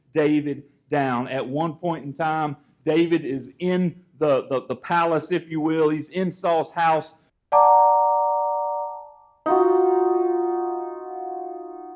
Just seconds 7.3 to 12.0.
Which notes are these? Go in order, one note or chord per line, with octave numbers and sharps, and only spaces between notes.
D5 F#5 A5 A#5 D6
D#4 F4 F#4